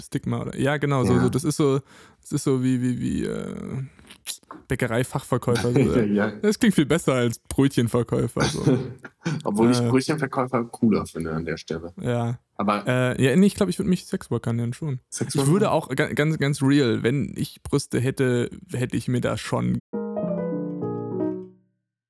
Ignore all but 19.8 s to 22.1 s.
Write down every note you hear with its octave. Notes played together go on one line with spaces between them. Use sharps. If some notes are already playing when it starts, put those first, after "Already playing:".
G#3 A#4
D#5
F3
D5
B4
D3
A#2 G#4
F#3
D#4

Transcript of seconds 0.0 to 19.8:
Stigma oder, ja, genau, so, Ja. so, das ist so, das ist so wie, wie, wie, äh, Bäckerei-Fachverkäufer. So, ja. Das klingt viel besser als Brötchenverkäufer. So. Obwohl ich Äh. Brötchenverkäufer cooler finde an der Stelle. Ja. Aber Äh, ja, nee, ich glaube, ich würde mich Sexworker nennen schon. Ich Sexworker? würde auch ga- ganz, ganz real, wenn ich Brüste hätte, hätte ich mir das schon